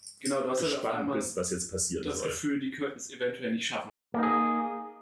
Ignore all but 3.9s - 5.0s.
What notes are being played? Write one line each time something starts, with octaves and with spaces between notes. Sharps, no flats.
A#3 D#4 G#4